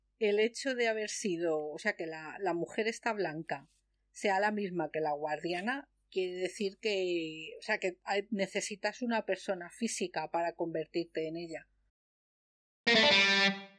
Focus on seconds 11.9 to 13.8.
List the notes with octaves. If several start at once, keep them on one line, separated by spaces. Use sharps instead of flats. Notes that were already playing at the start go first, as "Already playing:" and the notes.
A#3
A3
D4
G3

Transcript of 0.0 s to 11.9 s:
el hecho de haber sido, o sea, que la, la mujer está blanca sea la misma que la guardiana, quiere decir que, o sea, que necesitas una persona física para convertirte en ella.